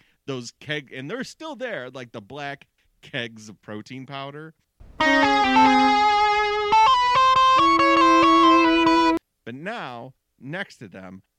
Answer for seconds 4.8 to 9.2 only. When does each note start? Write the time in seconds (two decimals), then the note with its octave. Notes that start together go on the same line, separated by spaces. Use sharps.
5.01 C#4 D#4
5.23 G#4
5.43 C4 G4
5.56 A4
5.65 G#4
6.72 A4
6.86 C5
6.94 B4
7.15 C5
7.36 C5
7.58 E4 C#5
7.79 C#5
7.97 C#5
8.01 C5
8.23 C#5
8.43 C5
8.64 B4
8.87 B4